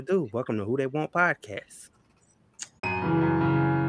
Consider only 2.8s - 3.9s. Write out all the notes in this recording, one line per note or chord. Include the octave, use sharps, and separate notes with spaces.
F#2 D#7
C#3 E3
F#2
C#3